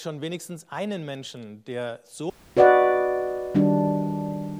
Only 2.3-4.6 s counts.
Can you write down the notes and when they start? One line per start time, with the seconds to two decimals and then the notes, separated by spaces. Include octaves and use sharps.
2.57 F#4 B4 D5 D#5 F#5
3.55 D#3 G3 D4